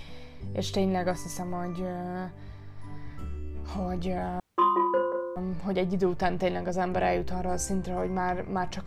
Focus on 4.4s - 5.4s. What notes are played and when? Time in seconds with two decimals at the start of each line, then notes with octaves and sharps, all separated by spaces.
4.58 F4 C6 D#6
4.76 F4
4.94 C5
5.12 C5